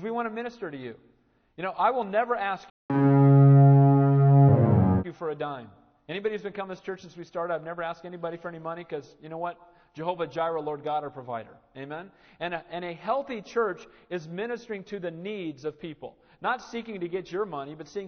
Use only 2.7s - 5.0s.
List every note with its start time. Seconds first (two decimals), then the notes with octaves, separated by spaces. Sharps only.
2.90 C#3
4.48 G#2
4.53 A#2
4.65 G#2
4.73 F#2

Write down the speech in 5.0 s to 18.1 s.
you for a dime. Anybody who's been coming to this church since we started, I've never asked anybody for any money because, you know what? Jehovah Jireh, Lord God, our provider. Amen? And a, and a healthy church is ministering to the needs of people. Not seeking to get your money, but seeing